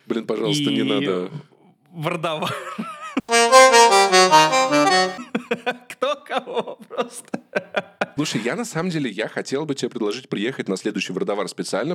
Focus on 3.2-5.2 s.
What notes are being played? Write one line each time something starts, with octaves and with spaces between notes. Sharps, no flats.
A#3 A#4
C4 C5
A#3 A#4
G3 G4
F#3 F#4
D#3 D#4
C4
D3 D4
G4
F#3 F#4